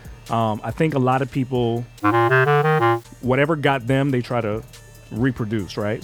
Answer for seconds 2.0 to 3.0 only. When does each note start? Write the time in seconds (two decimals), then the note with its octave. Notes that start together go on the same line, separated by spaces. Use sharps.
2.03 G#2
2.12 A#2
2.30 C3
2.46 D3
2.63 D#3
2.80 A#2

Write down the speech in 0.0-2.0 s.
um, I think a lot of people,